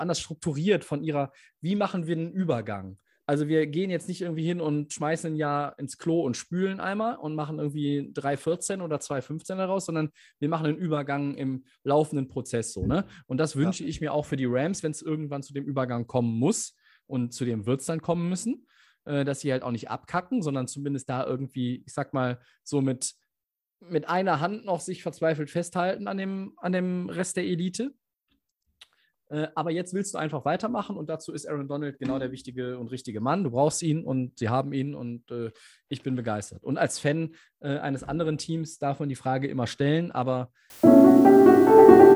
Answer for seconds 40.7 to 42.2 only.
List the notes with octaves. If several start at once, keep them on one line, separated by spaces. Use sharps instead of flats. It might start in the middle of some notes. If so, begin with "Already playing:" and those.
B2 A3 C#4 E4
F#4
G4
F#4
A4
G4
F#4
G4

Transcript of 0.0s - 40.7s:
anders strukturiert von ihrer, wie machen wir einen Übergang? Also wir gehen jetzt nicht irgendwie hin und schmeißen ein Jahr ins Klo und spülen einmal und machen irgendwie 3,14 oder 2,15 daraus, sondern wir machen einen Übergang im laufenden Prozess so. Ne? Und das wünsche ja. ich mir auch für die Rams, wenn es irgendwann zu dem Übergang kommen muss. Und zu dem wird es dann kommen müssen, äh, dass sie halt auch nicht abkacken, sondern zumindest da irgendwie, ich sag mal, so mit mit einer Hand noch sich verzweifelt festhalten an dem, an dem Rest der Elite. Äh, aber jetzt willst du einfach weitermachen und dazu ist Aaron Donald genau der wichtige und richtige Mann. Du brauchst ihn und sie haben ihn und äh, ich bin begeistert. Und als Fan äh, eines anderen Teams darf man die Frage immer stellen, aber